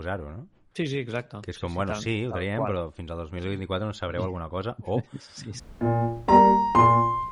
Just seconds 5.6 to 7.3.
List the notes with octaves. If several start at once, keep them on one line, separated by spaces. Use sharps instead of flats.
A#2
G3 A#3 A#5
A#2 C6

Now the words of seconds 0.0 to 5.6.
posar-ho, no? Sí, sí, exacte. Que és com, sí, bueno, sí, ho traiem, però fins al 2024 no sabreu alguna cosa, o Sí,